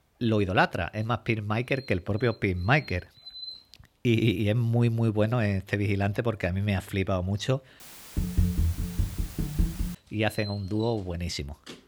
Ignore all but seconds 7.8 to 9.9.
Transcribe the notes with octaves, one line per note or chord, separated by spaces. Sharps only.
F2
F2
E2
F2
G2
D3
D3
E3
F3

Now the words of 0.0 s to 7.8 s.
lo idolatra. Es más Pinmaker que el propio Pinmaker. Y, y, es muy muy bueno este vigilante porque a mí me ha flipado mucho